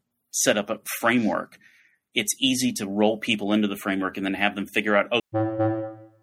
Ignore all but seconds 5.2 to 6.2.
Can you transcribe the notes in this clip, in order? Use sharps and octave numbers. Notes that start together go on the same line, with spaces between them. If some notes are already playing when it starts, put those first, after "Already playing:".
A2
A2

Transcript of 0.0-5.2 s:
set up a framework it's easy to roll people into the framework and then have them figure out, oh,